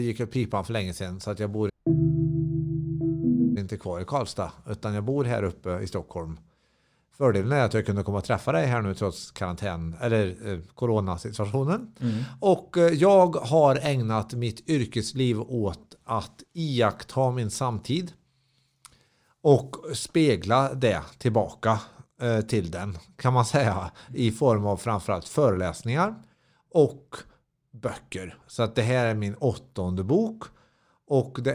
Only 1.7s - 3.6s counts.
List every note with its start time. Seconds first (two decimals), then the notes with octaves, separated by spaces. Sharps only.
1.87 E2 C3 D#3 E4
3.01 E4
3.24 B3
3.32 A3
3.39 A#3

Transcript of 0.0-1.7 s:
gick åt pipan för länge sedan så att jag bor